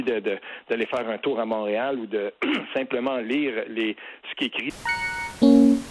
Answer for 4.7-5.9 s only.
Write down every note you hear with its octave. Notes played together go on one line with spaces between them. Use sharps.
A#5 F#6 C#7
A#3 C#4